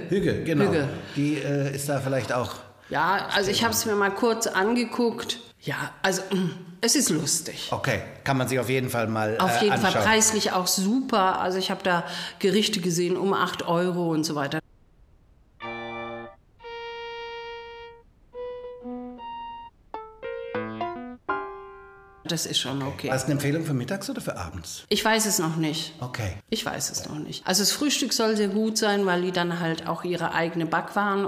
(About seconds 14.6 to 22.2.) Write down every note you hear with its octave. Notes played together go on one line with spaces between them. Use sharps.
A#2 D5 E5 G5 A#5 D6
A#4
B4
B3
A#5
A4
A#4 C5
A2 B4
F4 F5 B5
B3
G4 G#5 C6 F6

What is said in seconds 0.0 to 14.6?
Hügge, genau. Hügge. Die äh, ist da vielleicht auch. Ja, also ich habe es mir mal kurz angeguckt. Ja, also mm, es ist lustig. Okay, kann man sich auf jeden Fall mal Auf äh, jeden Fall anschauen. preislich auch super. Also ich habe da Gerichte gesehen um 8 Euro und so weiter.